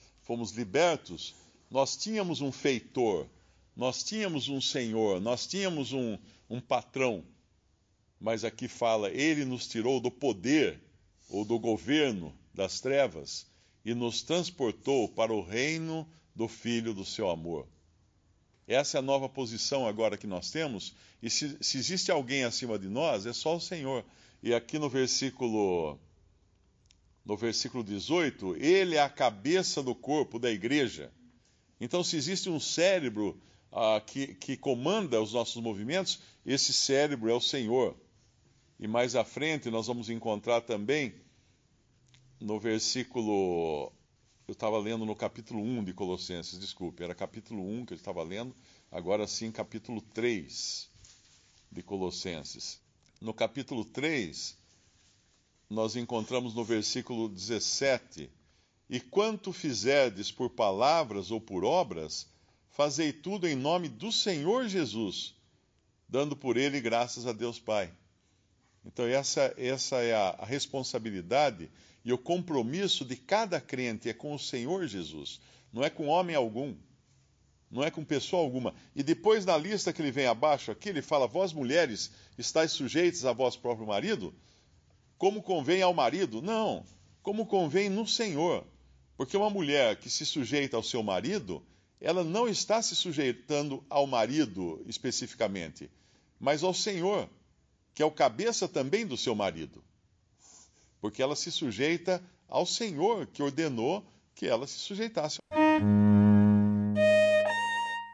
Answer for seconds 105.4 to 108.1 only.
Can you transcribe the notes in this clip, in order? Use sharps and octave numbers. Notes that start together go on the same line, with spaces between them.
D#4
G#2
D#5
A#5